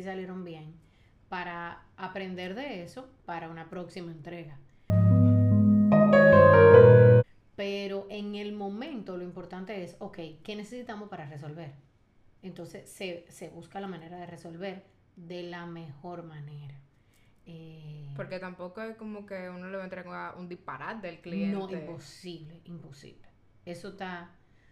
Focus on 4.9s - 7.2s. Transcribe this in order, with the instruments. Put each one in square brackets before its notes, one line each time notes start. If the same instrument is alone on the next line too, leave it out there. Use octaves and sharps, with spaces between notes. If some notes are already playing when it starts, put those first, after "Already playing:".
Already playing: [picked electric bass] G#2 F3 [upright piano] D#5
[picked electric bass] B3
G#3
[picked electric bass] D#3 [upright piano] D#5
[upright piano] C#5
[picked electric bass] G2 [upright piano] C5
[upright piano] A#4
[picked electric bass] A#2 [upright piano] B4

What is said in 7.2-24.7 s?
Pero en el momento lo importante es, ok, ¿qué necesitamos para resolver? Entonces se, se busca la manera de resolver de la mejor manera. Eh, Porque tampoco es como que uno le va a entregar un disparate del cliente. No, imposible, imposible. Eso está